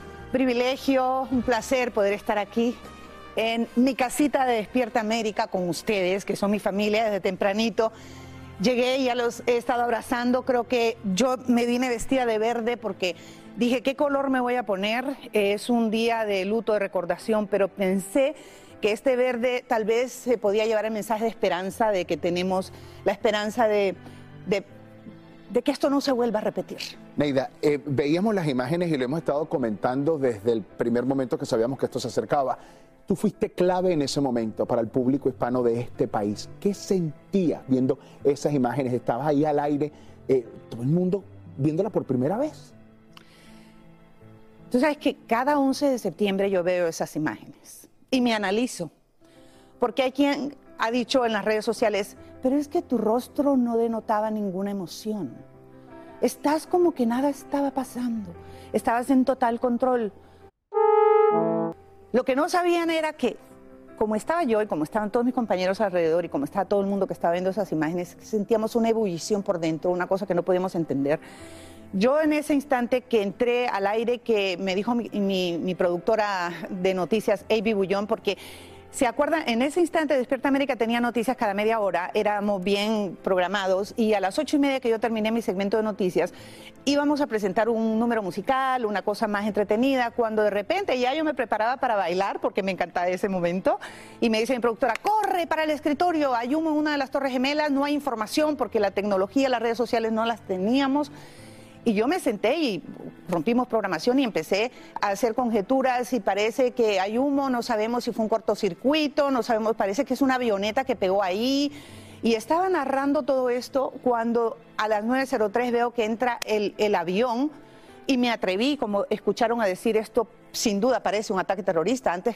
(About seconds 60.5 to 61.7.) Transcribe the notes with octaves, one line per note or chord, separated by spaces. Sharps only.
G#4 A4
E3 A3